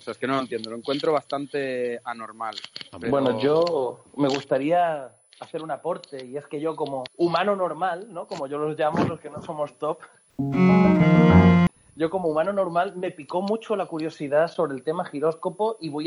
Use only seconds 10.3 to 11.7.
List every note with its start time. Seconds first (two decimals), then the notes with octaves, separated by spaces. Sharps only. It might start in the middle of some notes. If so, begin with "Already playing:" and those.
10.39 C#3
10.54 C#3 F#3
10.69 G#3
10.85 D#4
11.00 D#3 F3
11.15 A#3
11.30 F#2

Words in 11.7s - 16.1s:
yo como humano normal me picó mucho la curiosidad sobre el tema giróscopo y voy